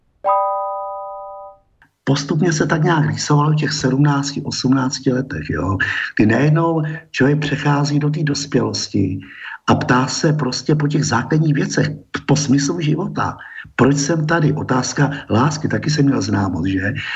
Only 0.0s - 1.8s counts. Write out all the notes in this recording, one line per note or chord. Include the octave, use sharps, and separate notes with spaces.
D5 G5 B5 D#6